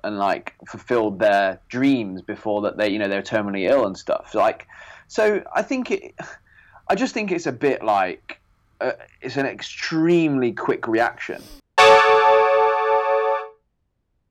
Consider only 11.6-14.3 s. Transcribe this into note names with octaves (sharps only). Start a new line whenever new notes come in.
A4 C#5 F#5 A5 D6 D#6